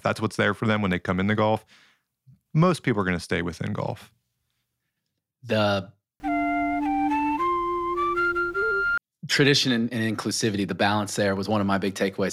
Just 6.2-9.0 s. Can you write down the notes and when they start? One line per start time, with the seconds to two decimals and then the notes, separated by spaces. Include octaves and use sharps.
6.23 D4 G5
6.28 F5
6.81 A5
6.86 G5
7.10 A5
7.39 F4 C6
7.96 D6
8.16 F6
8.35 F6
8.54 G4 F6
8.62 A4
8.71 G4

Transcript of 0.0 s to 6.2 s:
If that's what's there for them when they come into golf, most people are going to stay within golf the